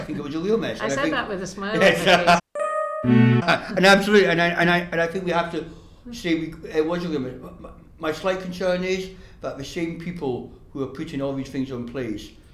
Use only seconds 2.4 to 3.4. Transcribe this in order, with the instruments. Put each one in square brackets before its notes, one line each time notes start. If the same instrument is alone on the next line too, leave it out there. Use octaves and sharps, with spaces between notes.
[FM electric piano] D5 D#5
[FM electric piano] B2 [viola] A3 F#4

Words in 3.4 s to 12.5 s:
and absolutely, and I, and I and I think we have to say we, it was a real mess. My- My slight concern is that the same people who are putting all these things in place,